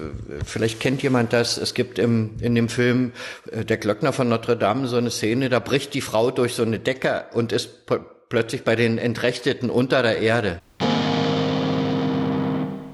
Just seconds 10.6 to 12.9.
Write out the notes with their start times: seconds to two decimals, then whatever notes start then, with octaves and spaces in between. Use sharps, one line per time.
10.81 G#2 D#3 G3 A#3 C4